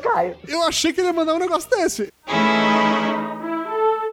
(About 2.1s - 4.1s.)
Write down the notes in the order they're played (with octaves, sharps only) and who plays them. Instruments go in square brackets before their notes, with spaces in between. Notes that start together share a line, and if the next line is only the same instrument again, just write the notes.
[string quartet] E3 A3 C#4 E4 G#4 [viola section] D#4
[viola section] E4
A4